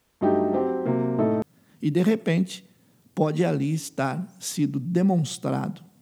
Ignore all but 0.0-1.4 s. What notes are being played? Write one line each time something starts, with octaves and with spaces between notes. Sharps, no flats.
G2 F#3 A3 D#4 G4
F#3 C4 G4
C3 F#3 A#3
A2 A3 D#4 A4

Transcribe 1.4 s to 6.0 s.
E de repente, pode ali estar sido demonstrado